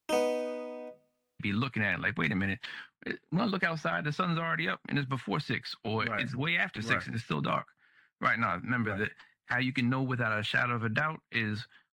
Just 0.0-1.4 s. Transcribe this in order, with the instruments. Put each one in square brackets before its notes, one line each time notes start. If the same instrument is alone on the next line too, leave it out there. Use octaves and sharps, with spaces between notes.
[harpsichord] B3 D#4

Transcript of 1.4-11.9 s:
be looking at it like, wait a minute, eh, when I look outside, the sun's already up and it's before six, or Right. it's way after six Right. and it's still dark. Right now, remember that how you can know without a shadow of a doubt is